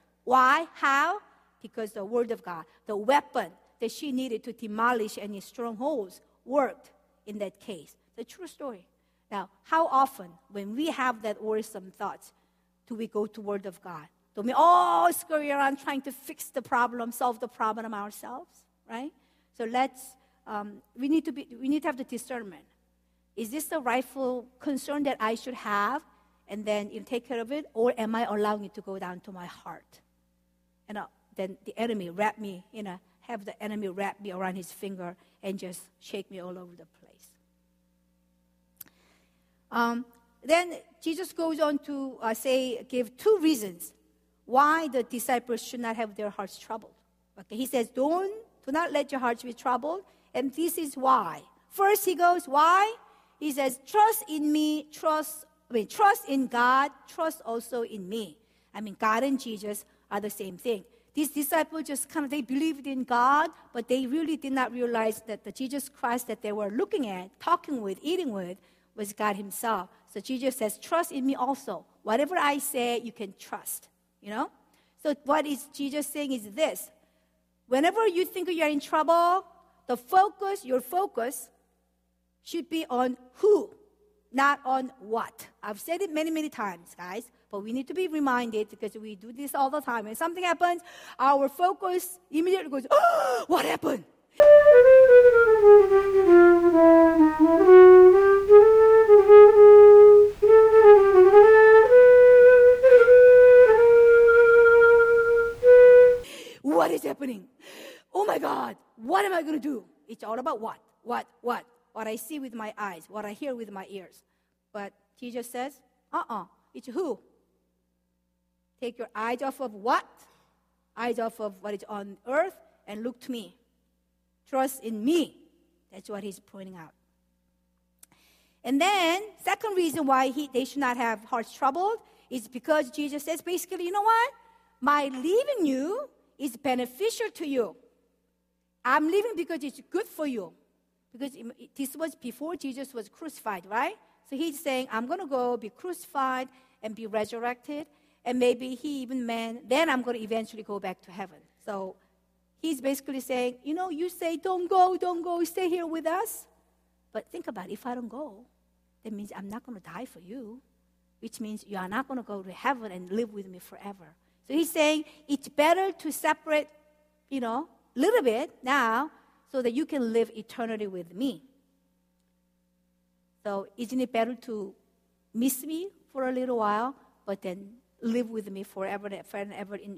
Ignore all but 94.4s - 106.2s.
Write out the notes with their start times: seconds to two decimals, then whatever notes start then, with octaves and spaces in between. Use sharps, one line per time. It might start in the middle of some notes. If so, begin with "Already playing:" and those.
Already playing: D5
94.72 B4
94.83 C5
95.07 B4
95.23 B4
95.31 A#4
95.46 A4
95.57 A4
95.61 G#4
95.78 G4
95.89 G4
96.12 G4
96.25 F4
96.61 F4
96.71 E4
97.18 D#4
97.42 E4
97.58 G4
97.65 F#4
98.12 G4
98.48 G#4
98.59 A4
99.07 G#4
99.16 G4
99.26 G#4
99.46 A4
99.54 G#4
100.42 G#4
100.46 A4
100.70 A4
100.83 G#4
100.94 G4
101.13 F#4
101.23 G4
101.31 G#4
101.41 A4
101.84 C5
101.88 B4
102.82 C5
102.90 B4
102.98 A#4
103.05 B4
103.67 A4
103.76 A#4
105.63 B4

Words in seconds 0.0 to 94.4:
Why? How? Because the Word of God, the weapon that she needed to demolish any strongholds, worked in that case. The true story. Now, how often, when we have that worrisome thoughts, do we go to Word of God? Do we all scurry around trying to fix the problem, solve the problem ourselves, right? So let's, um, we, need to be, we need to have the discernment. Is this the rightful concern that I should have and then you take care of it? Or am I allowing it to go down to my heart? And uh, then the enemy wrap me, you know, have the enemy wrap me around his finger and just shake me all over the place. Um, then Jesus goes on to uh, say, give two reasons why the disciples should not have their hearts troubled. Okay, he says, don't, do not let your hearts be troubled. And this is why. First, he goes, why? He says, trust in me, trust, I mean, trust in God, trust also in me. I mean, God and Jesus are the same thing these disciples just kind of they believed in God, but they really did not realize that the Jesus Christ that they were looking at, talking with, eating with, was God Himself. So Jesus says, "Trust in me also. Whatever I say, you can trust." You know. So what is Jesus saying is this: Whenever you think you're in trouble, the focus, your focus, should be on who not on what. I've said it many, many times, guys, but we need to be reminded because we do this all the time. When something happens, our focus immediately goes, oh, what happened?